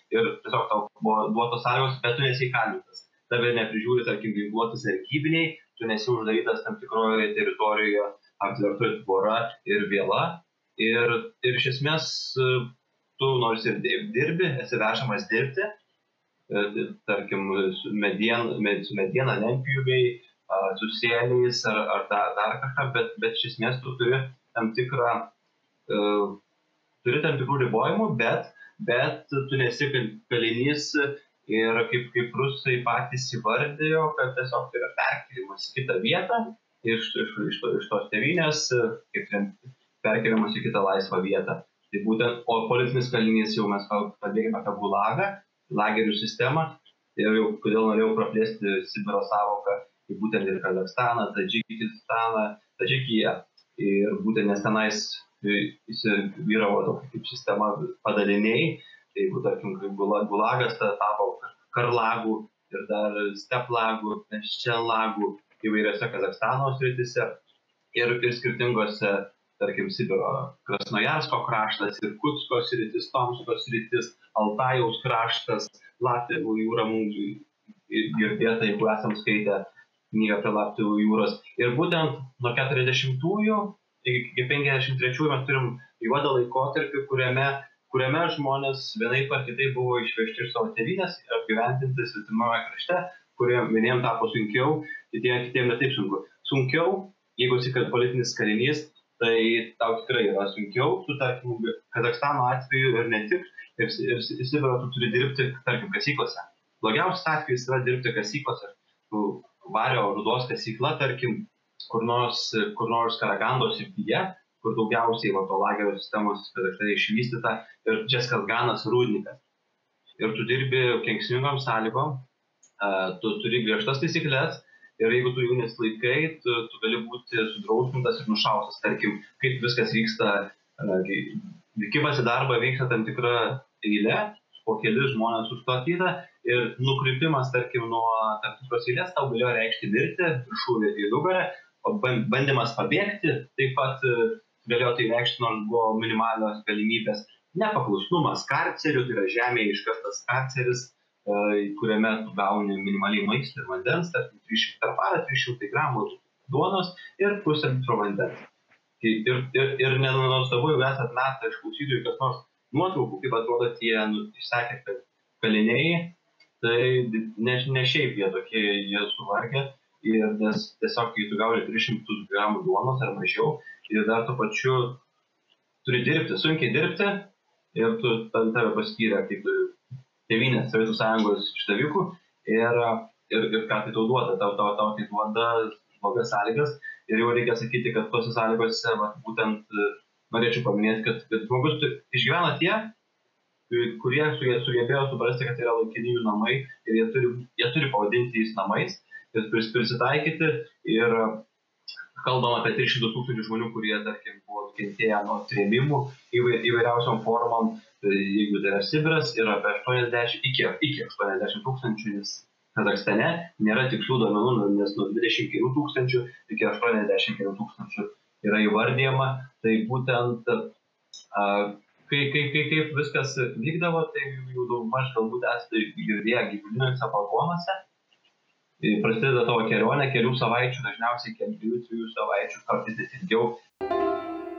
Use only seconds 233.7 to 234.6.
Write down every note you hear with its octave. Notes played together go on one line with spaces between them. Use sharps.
G4
F4
E4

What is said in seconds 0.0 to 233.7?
Ir tiesiog tau buvo duotos sąlygos, bet tu nesi įkalintas. Tave neprižiūri, tarkim, ginkluotis sargybiniai, tu nesi uždarytas tam tikroje teritorijoje aptverta tvora ir viela. Ir, ir iš esmės e, tu nors ir dirbi, esi vežamas dirbti, e, tarkim, su mediena, med, su mediena lentpjūviai, su sėliais ar, ar dar, dar kažką, bet, bet iš esmės tu turi tam tikrą, uh, turi tam tikrų ribojimų, bet, bet tu nesi kalinys ir kaip, kaip rusai patys įvardėjo, kad tiesiog tai yra perkelimas į kitą vietą iš, iš, iš, to, iš tos tevinės, kaip perkeliamas į kitą laisvą vietą. Tai būtent, o politinis kalinys jau mes kalbėjome apie gulagą, lagerių sistemą, ir jau kodėl norėjau praplėsti Sibiro savoką, tai būtent ir Kazakstaną, Tadžikistaną, Tadžikiją. Ir būtent nes tenais įsivyravo tokia kaip sistema padaliniai, tai jeigu tarkim gulagas tapo karlagų ir dar steplagų, ščelagų įvairiose Kazakstano sritise ir, ir skirtingose tarkim Sibiro Krasnojarsko kraštas, Irkutsko sritis, Tomsko sritis, Altajaus kraštas, Latvijų jūra mums girdėta, jeigu esam skaitę knygą apie Latvijų jūros. Ir būtent nuo 40-ųjų iki 53-ųjų mes turim juodą laikotarpį, kuriame, kuriame žmonės vienaip ar kitaip buvo išvežti iš savo tėvynės apgyventinti svetimame krašte, kuriem vieniem tapo sunkiau, kitiem, kitiem netaip sunku. Sunkiau, jeigu esi politinis kalinys, tai tau tikrai yra sunkiau, tu tarkim, Kazakstano atveju ir ne tik, ir, ir, ir Sibiro tu turi dirbti, tarkim, kasyklose. Blogiausias atvejis yra dirbti kasyklose. Tu vario rudos kasykla, tarkim, kur nors, kur nors Karagandos srityje, kur daugiausiai va, to lagerio sistemos Kazakstane išvystyta ir Českas Ganas rūdnikas. Ir tu dirbi kenksmingom sąlygom, tu turi griežtas taisyklės, ir jeigu tu jų nesilaikai, tu, tu gali būti sudrausmintas ir nušaustas. Tarkim, kaip viskas vyksta, vykimas į darbą vyksta tam tikra eilė, po keli žmonės užstatyta ir nukrypimas, tarkim, nuo tam tikros eilės tau galėjo reikšti mirti, šūvį į nugarą, bandymas pabėgti taip pat e, galėjo tai reikšti, nors buvo minimalios galimybės. Nepaklusnumas karcerių, tai yra žemėje iškastas karceris, E, kuriame tu gauni minimaliai maisto ir vandens, tarkim 300 per parą, 300 gramų duonos ir pusę litro vandens. Ir, ir, ir nenuostabu, jeigu esat metą iš klausytojų kas nors nuotraukų, kaip atrodo tie nu, išsakę kaliniai, tai ne, ne šiaip jie tokie, jie suvargę. Ir nes tiesiog, kai tu gauni 300 gramų duonos ar mažiau, ir dar tuo pačiu turi dirbti, sunkiai dirbti, ir tu tave paskyrė kaip tėvynės Sovietų sąjungos išdavikų ir, ir, ir ką tai tau duoda, tau, tau, tau tai duoda blogas sąlygas ir jau reikia sakyti, kad tose sąlygose va, būtent norėčiau paminėti, kad, kad žmogus išgyvena tie, kurie sugebėjo suprasti, kad tai yra laikini jų namai ir jie turi, jie turi pavadinti jais namais, jie prisitaikyti. Ir kalbam apie 300 tūkstančių žmonių, kurie, tarkim, buvo kentėję nuo trėmimų įvairiausiom formom, tai jeigu tai yra Sibiras, yra apie 80 iki, iki 80 tūkstančių, nes Kazakstane nėra tikslių duomenų, nu, nes nuo 20 tūkstančių iki 80 tūkstančių yra įvardyjama, tai būtent kai, kai, kai kaip viskas vykdavo, tai jau daugmaž galbūt esate girdėję gyvuliniuose balkonuose, prasideda tavo kelionė kelių savaičių, dažniausiai kelių, trijų savaičių, kartais net ilgiau